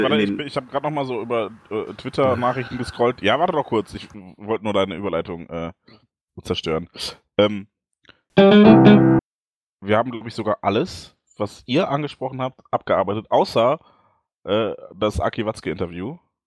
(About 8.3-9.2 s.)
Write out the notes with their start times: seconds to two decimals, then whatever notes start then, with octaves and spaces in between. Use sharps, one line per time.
8.38 G3
8.51 G#3
8.65 C2 C3 E3 A3
8.86 G#3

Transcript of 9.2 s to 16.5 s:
wir haben, glaube ich, sogar alles, was ihr angesprochen habt, abgearbeitet, außer äh, das Aki Watzke-Interview.